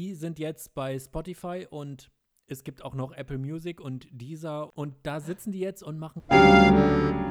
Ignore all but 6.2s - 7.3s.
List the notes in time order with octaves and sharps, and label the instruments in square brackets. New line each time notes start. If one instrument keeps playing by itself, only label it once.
[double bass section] D2 G3 [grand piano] C#3 F#3 D4 [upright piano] G4 [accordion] F5
[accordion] D3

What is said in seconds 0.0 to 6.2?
die sind jetzt bei Spotify und es gibt auch noch Apple Music und Deezer und da sitzen die jetzt und machen